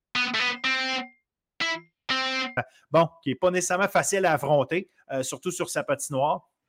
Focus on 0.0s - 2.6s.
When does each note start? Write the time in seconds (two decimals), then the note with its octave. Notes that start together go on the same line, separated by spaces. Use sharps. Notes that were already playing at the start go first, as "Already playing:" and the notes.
0.16 B3
0.34 A3
0.40 B3
0.65 C4
1.61 E4
2.11 C4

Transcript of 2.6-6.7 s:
bon, qui n'est pas nécessairement facile à affronter, surtout sur sa patinoire.